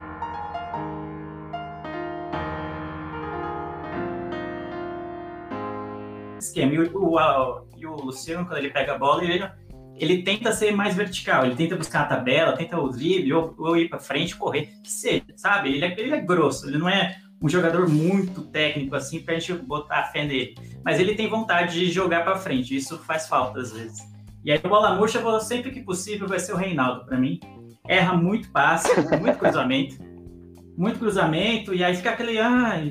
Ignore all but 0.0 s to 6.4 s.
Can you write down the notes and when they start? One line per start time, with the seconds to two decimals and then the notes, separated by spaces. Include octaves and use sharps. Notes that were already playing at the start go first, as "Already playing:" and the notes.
Already playing: F1 D#2 D#3
0.22 A#5
0.34 G#5
0.54 F5
0.73 D#2 D#3 G#3 A#5
1.53 F5
1.84 D#4
1.93 F4
2.33 F1 D#2 D#3 D#4
3.13 A#4
3.22 G#4
3.33 F4
3.43 G#4
3.84 D#4
3.92 C2 A#2 F3 C4 F4
4.32 D#4
4.71 F4
5.51 G#2 G#3 C4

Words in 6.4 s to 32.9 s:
esquema. E o, o, e o Luciano, quando ele pega a bola, ele ele tenta ser mais vertical, ele tenta buscar a tabela, tenta o drible, ou, ou ir para frente, correr, que seja, sabe? Ele é, ele é grosso, ele não é um jogador muito técnico assim pra gente botar a fé nele. Mas ele tem vontade de jogar para frente, isso faz falta às vezes. E aí, bola murcha, sempre que possível, vai ser o Reinaldo para mim. Erra muito passe, muito cruzamento, muito cruzamento, e aí fica aquele, ah,